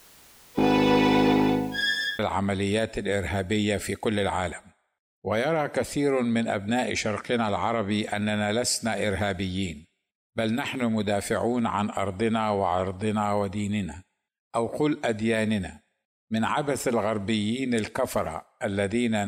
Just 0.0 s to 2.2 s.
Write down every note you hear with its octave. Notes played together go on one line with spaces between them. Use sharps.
G#1 B4 F#5 A5
G#6 A6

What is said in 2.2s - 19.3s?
العمليات الإرهابية في كل العالم. ويرى كثير من أبناء شرقنا العربي أننا لسنا إرهابيين بل نحن مدافعون عن أرضنا وعرضنا وديننا أو قل أدياننا من عبث الغربيين الكفره الذين